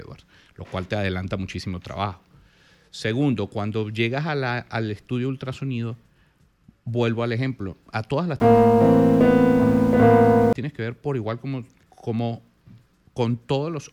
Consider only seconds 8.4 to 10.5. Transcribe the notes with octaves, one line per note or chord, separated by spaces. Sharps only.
A2 A#3
E3 C4
E3 B3
A2
B3
A2 A#3